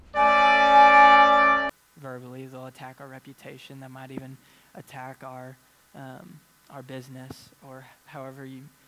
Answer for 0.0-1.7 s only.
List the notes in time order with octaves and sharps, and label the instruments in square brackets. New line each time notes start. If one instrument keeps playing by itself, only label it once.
[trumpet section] A3 C#4 D5 [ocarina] G#5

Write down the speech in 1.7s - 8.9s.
verbally. They'll attack our reputation. They might even attack our um, our business or however you